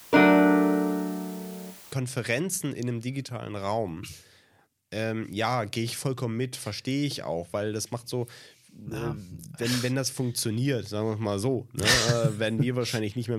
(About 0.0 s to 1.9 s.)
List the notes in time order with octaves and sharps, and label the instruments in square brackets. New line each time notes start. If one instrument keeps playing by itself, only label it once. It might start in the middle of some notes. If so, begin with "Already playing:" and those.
[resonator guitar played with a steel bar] F#3 A3 D4 A#4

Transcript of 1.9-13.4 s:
Konferenzen in einem digitalen Raum, ähm, ja, gehe ich vollkommen mit, verstehe ich auch, weil das macht so, äh, wenn, wenn das funktioniert, sagen wir mal so, ne, äh, werden wir wahrscheinlich nicht mehr